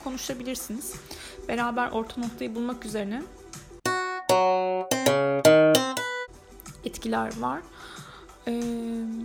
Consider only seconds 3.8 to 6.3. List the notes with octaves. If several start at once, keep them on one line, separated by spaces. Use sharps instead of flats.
F#4
F#3
C4
C#3
D#3
C4
B4